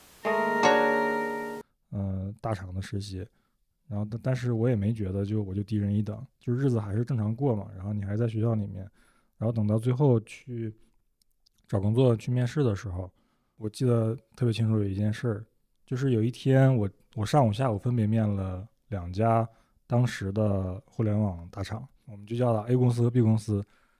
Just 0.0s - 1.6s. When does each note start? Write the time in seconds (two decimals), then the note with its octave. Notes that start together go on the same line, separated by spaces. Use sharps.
0.25 D#2 G#3 A3 G#4 A#4 D#5
0.63 D4 F#4 C#5